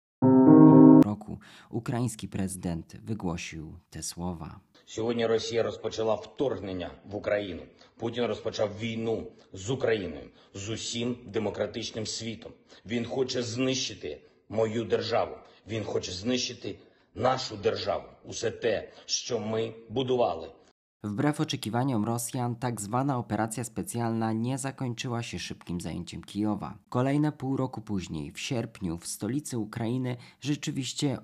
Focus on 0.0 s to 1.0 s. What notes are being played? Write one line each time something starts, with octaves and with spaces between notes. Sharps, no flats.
C3
D#3
C3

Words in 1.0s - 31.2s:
roku, ukraiński prezydent wygłosił te słowa. Сьогодні Росія розпочала вторгнення в Україну. Путін розпочав війну з Україною, з усім демократичним світом. Він хоче знищити мою державу. Він хоче знищити нашу державу. Усе те, що ми будували. Wbrew oczekiwaniom Rosjan, tak zwana operacja specjalna nie zakończyła się szybkim zajęciem Kijowa. Kolejne pół roku później, w sierpniu, w stolicy Ukrainy rzeczywiście